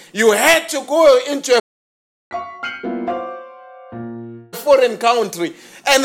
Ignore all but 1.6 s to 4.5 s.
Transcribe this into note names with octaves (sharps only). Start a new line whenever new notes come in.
F5 C#6 B6
F6 G6 C7 C#7 D#7 F#7
G3 A#3 B3 E4 F4 G4
C5 C#5 F5 F#5 D6
A#2